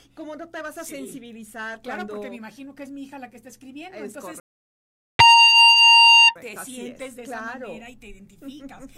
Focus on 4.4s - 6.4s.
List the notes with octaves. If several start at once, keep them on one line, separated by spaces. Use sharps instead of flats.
A#5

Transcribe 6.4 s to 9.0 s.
correcto, te sientes es, de esa manera y te identificas.